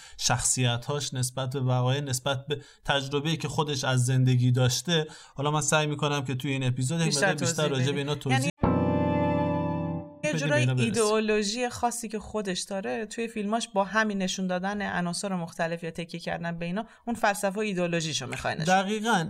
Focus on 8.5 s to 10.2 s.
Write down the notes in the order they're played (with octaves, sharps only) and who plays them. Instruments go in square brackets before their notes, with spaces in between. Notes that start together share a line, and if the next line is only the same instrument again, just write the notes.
[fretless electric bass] F#2 B2 [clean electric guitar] E3 C4 [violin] D4 A5